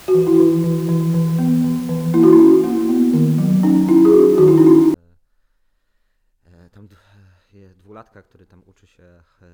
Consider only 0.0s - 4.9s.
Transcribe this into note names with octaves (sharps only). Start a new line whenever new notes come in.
F#4
E3
E4
E3
E3
E3
E3
B3
E3
E3
A#3 E4
F#4
E4
C#4
A#3
B3
D#3
F#3
C#4 D#4
C#4 E4
G#4
C#4 F#4
D#3 F#4
E4
D#4
C#4 E4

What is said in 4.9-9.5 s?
e, tam jest dwulatka, który tam uczy się e,